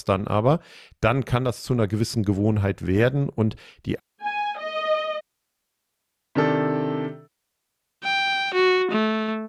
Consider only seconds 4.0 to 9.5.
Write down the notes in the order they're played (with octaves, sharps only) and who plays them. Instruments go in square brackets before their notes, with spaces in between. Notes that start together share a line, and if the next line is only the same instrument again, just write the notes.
[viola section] G#5
D#5
[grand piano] C3 D#3 D4 A4
[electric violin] G5
F#4
A3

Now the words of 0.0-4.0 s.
dann aber. Dann kann das zu einer gewissen Gewohnheit werden. Und die